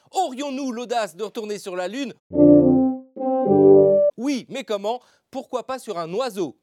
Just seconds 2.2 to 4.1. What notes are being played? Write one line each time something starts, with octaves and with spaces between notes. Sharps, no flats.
F2 D3 F3 D4
C4
C4
G2 D3 G3 G4
D5